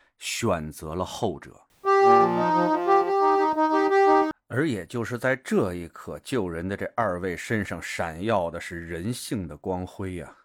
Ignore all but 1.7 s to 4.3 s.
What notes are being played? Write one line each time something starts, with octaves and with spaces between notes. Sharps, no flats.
G4
A#2
F3
D#4
F3
F3
G4
G4
D#4
D#4
D#4
G4
G4
D#4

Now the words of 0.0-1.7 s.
选择了后者。